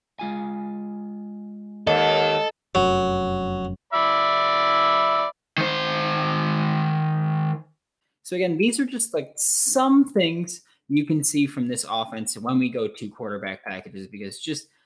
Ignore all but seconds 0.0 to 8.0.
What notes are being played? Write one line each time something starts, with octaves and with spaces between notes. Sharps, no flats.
G#3 F4 G#5
D#2 A4 D#5
F1 F#2 F#3
D5 E5 B5
D#3 C5